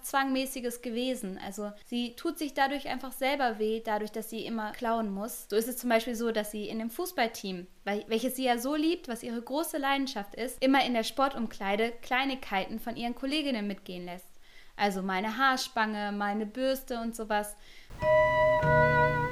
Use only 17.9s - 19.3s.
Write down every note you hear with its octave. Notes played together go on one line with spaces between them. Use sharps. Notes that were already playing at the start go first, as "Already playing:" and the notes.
C3 D#5 B5
D#1 D3 B4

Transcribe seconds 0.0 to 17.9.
Zwangmäßiges gewesen. Also sie tut sich dadurch einfach selber weh, dadurch, dass sie immer klauen muss. So ist es zum Beispiel so, dass sie in dem Fußballteam, welches sie ja so liebt, was ihre große Leidenschaft ist, immer in der Sportumkleide Kleinigkeiten von ihren Kolleginnen mitgehen lässt. Also meine Haarspange, meine Bürste und sowas.